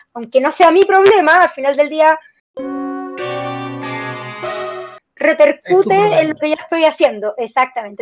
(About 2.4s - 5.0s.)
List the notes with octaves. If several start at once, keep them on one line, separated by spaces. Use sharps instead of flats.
C#4 F#4 C5
B2 F#4 G4 D5 C#6
G#3 A5 D6
F#4 D#5 E5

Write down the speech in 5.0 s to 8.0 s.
repercute en lo que yo estoy haciendo, exactamente.